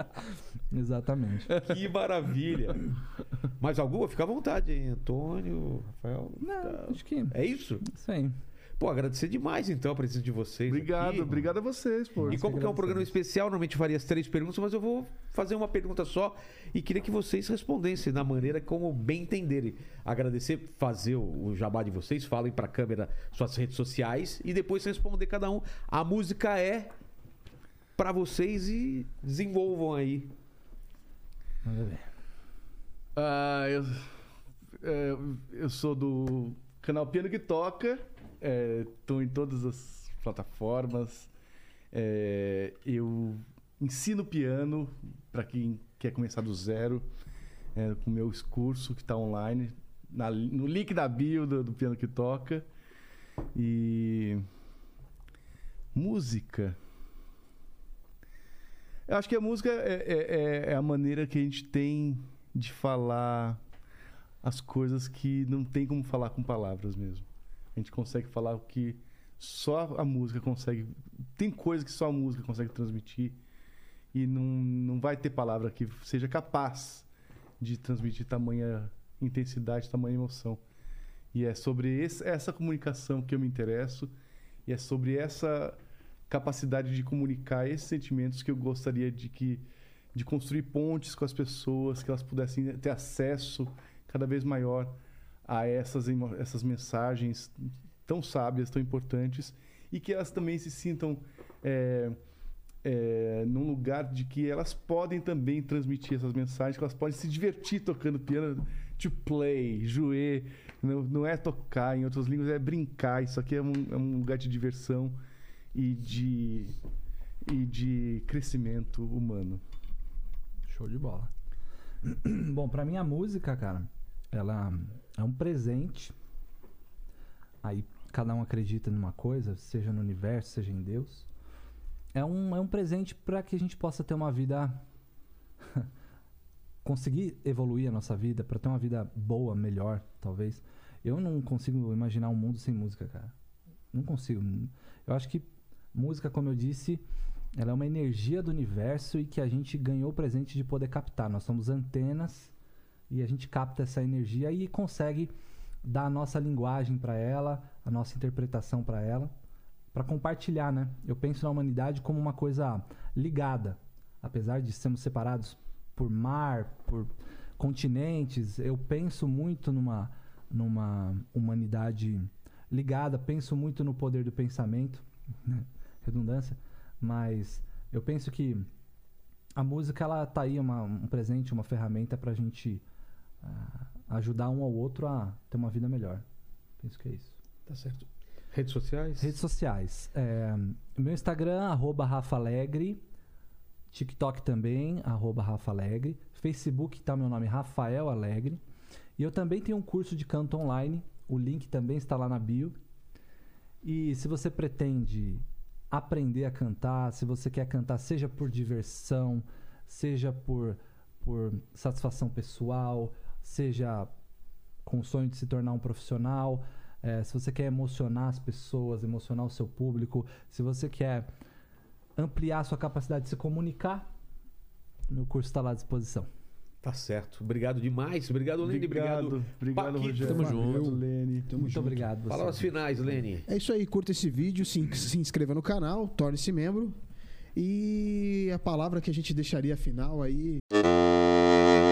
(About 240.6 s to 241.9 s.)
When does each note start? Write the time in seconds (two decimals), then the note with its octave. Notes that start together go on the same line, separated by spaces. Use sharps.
240.73 G#2
240.83 F2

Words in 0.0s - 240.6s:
Exatamente. Que maravilha. Mais alguma? Fica à vontade, hein? Antônio, Rafael. Não, acho que. É isso? Isso aí. Pô, agradecer demais então a presença de vocês. Obrigado, aqui. obrigado a vocês, pô. E como que é um programa especial, normalmente eu faria as três perguntas, mas eu vou fazer uma pergunta só e queria que vocês respondessem da maneira como bem entenderem. Agradecer, fazer o o jabá de vocês, falem pra câmera suas redes sociais e depois responder cada um. A música é pra vocês e desenvolvam aí. Manda ver. Ah, eu, é, eu sou do canal Piano que Toca. Estou em todas as plataformas. É, eu ensino piano para quem quer começar do zero. É, com o meu curso que está online. na- no link da bio do, do Piano que Toca. E. Música. Eu acho que a música é, é- é- é a maneira que a gente tem de falar as coisas que não tem como falar com palavras mesmo. A gente consegue falar o que só a música consegue. Tem coisa que só a música consegue transmitir e não, não vai ter palavra que seja capaz de transmitir tamanha intensidade, tamanha emoção. E é sobre esse- essa comunicação que eu me interesso e é sobre essa capacidade de comunicar esses sentimentos que eu gostaria de que de construir pontes com as pessoas, que elas pudessem ter acesso cada vez maior a essas, essas mensagens tão sábias, tão importantes, e que elas também se sintam é, é, num lugar de que elas podem também transmitir essas mensagens, que elas podem se divertir tocando piano, to play, jouer, não, não é tocar em outras línguas, é brincar. Isso aqui é um, é um lugar de diversão e de, e de crescimento humano. Show de bola. Bom, pra mim a música, cara, ela é um presente. Aí cada um acredita numa coisa, seja no universo, seja em Deus. É um, é um presente para que a gente possa ter uma vida. conseguir evoluir a nossa vida, para ter uma vida boa, melhor, talvez. Eu não consigo imaginar um mundo sem música, cara. Não consigo. Eu acho que música, como eu disse, ela é uma energia do universo e que a gente ganhou o presente de poder captar. Nós somos antenas e a gente capta essa energia e consegue dar a nossa linguagem para ela, a nossa interpretação para ela, para compartilhar, né? Eu penso na humanidade como uma coisa ligada, apesar de sermos separados por mar, por continentes, eu penso muito numa numa humanidade ligada, penso muito no poder do pensamento, né? Redundância, mas eu penso que a música ela tá aí uma, um presente, uma ferramenta para a gente ah, ajudar um ao outro a ter uma vida melhor. Penso que é isso. Tá certo. Redes sociais? Redes sociais. É, meu Instagram, arroba Rafa Alegre. TikTok também, arroba Rafa Alegre. Facebook tá meu nome, Rafael Alegre. E eu também tenho um curso de canto online. O link também está lá na bio. E se você pretende aprender a cantar, se você quer cantar, seja por diversão, seja por, por satisfação pessoal, seja com o sonho de se tornar um profissional, é, se você quer emocionar as pessoas, emocionar o seu público, se você quer ampliar a sua capacidade de se comunicar, meu curso está lá à disposição. Tá certo. Obrigado demais. Obrigado, Lene. Obrigado. obrigado, Paquito. Rogério. Tamo junto. Obrigado, Lene. Tamo Muito junto. obrigado. Você. Palavras finais, Lene. É isso aí, curta esse vídeo, se, se inscreva no canal, torne-se membro. E a palavra que a gente deixaria final aí.